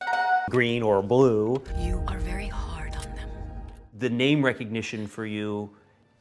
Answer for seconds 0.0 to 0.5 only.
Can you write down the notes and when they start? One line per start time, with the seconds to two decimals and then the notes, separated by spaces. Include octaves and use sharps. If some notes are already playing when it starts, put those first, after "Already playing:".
0.01 F#5
0.07 A#5
0.13 F#5